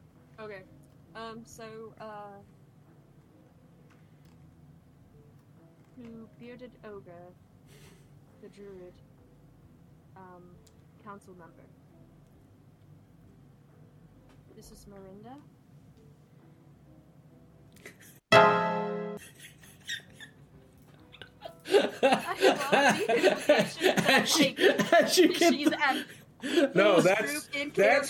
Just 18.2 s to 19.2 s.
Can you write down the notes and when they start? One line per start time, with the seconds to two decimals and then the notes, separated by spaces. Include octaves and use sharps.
18.32 F3 G#3 E5